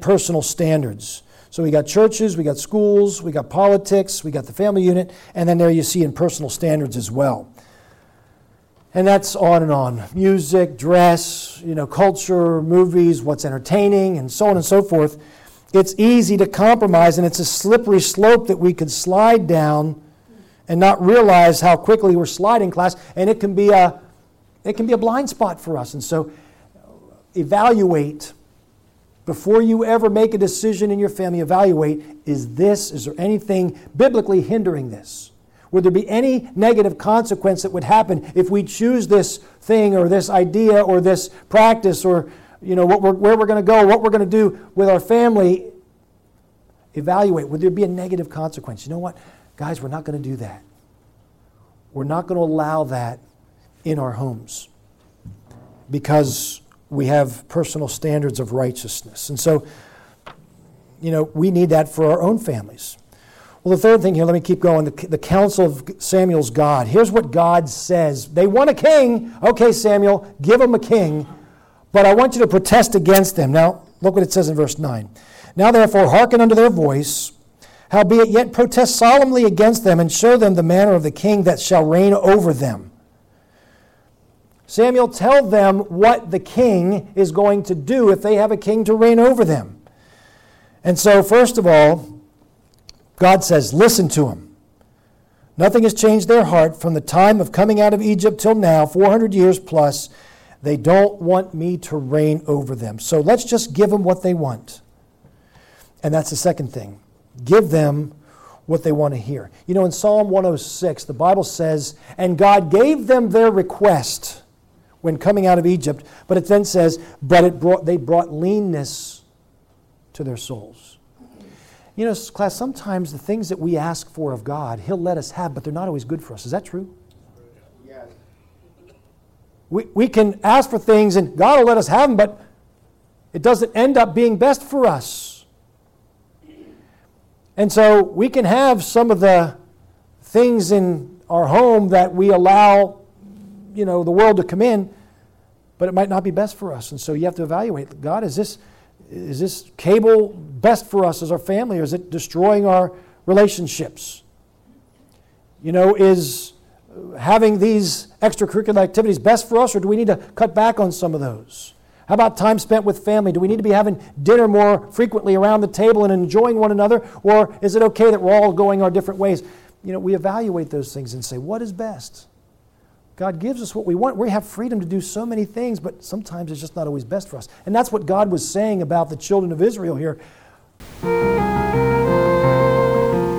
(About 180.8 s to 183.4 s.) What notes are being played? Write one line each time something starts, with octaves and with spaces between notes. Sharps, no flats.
F3 A#4
C2
C2 G#4
C2
C3 A#4
A#3
F3 C5
F3
C3
A#3
A#3
A#3
F3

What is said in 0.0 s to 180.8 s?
personal standards. So we got churches, we got schools, we got politics, we got the family unit, and then there you see in personal standards as well. And that's on and on. Music, dress, you know, culture, movies, what's entertaining, and so on and so forth. It's easy to compromise, and it's a slippery slope that we could slide down and not realize how quickly we're sliding, class. And it can be a, it can be a blind spot for us. And so, evaluate before you ever make a decision in your family. Evaluate: Is this? Is there anything biblically hindering this? Would there be any negative consequence that would happen if we choose this thing or this idea or this practice or you know we're, where we're going to go, what we're going to do with our family? Evaluate. Would there be a negative consequence? You know what, guys, we're not going to do that. We're not going to allow that in our homes because we have personal standards of righteousness, and so you know we need that for our own families. Well, the third thing here, let me keep going. The, the counsel of Samuel's God. Here's what God says. They want a king. Okay, Samuel, give them a king. But I want you to protest against them. Now, look what it says in verse 9. Now, therefore, hearken unto their voice, howbeit yet protest solemnly against them, and show them the manner of the king that shall reign over them. Samuel, tell them what the king is going to do if they have a king to reign over them. And so, first of all, God says, listen to him. Nothing has changed their heart from the time of coming out of Egypt till now, 400 years plus. They don't want me to reign over them. So let's just give them what they want. And that's the second thing. Give them what they want to hear. You know, in Psalm 106, the Bible says, And God gave them their request when coming out of Egypt, but it then says, But it brought, they brought leanness to their souls. You know, class, sometimes the things that we ask for of God, He'll let us have, but they're not always good for us. Is that true? Yes. We, we can ask for things and God will let us have them, but it doesn't end up being best for us. And so we can have some of the things in our home that we allow, you know, the world to come in, but it might not be best for us. And so you have to evaluate God, is this, is this cable best for us as our family, or is it destroying our relationships? You know, is having these extracurricular activities best for us, or do we need to cut back on some of those? How about time spent with family? Do we need to be having dinner more frequently around the table and enjoying one another? Or is it okay that we're all going our different ways? You know, we evaluate those things and say, what is best? God gives us what we want. We have freedom to do so many things, but sometimes it's just not always best for us. And that's what God was saying about the children of Israel here.